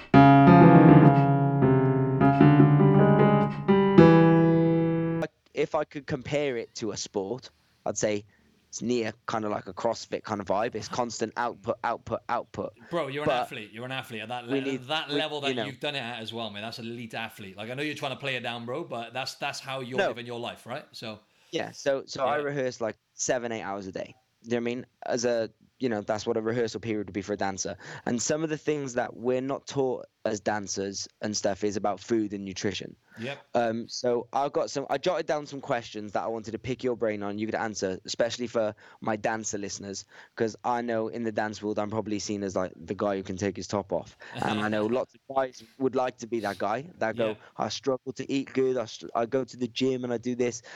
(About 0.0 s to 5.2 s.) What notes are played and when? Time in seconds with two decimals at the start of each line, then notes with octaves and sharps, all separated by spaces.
0.14 C#3
0.47 F3
0.61 E3
0.75 D#3
0.89 D3
1.03 C#3
1.62 C3
2.21 C#3
2.41 D3
2.60 D3
2.79 G3
2.94 G3
2.99 G#3
3.19 G#3
3.68 G3
3.98 E3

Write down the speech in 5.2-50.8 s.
I if I could compare it to a sport, I'd say it's near kind of like a CrossFit kind of vibe. It's constant output, output, output. Bro, you're but an athlete. You're an athlete at that, le- need, that we, level that you know, you've done it at as well, man. That's an elite athlete. Like I know you're trying to play it down, bro, but that's that's how you're no. living your life, right? So yeah. So so yeah. I rehearse like seven, eight hours a day. Do you know what I mean? As a you know that's what a rehearsal period would be for a dancer. And some of the things that we're not taught as dancers and stuff is about food and nutrition. Yep. Um so i've got some i jotted down some questions that i wanted to pick your brain on. You could answer especially for my dancer listeners because i know in the dance world i'm probably seen as like the guy who can take his top off. And i know lots of guys would like to be that guy that go yeah. i struggle to eat good. I, str- I go to the gym and i do this.